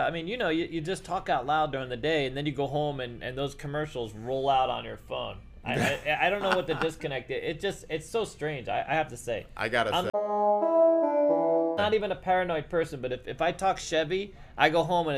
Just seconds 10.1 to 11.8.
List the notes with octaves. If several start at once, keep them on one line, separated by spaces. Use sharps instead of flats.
G#3
E4
D4
E3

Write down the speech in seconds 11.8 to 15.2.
not even a paranoid person, but if, if I talk Chevy, I go home and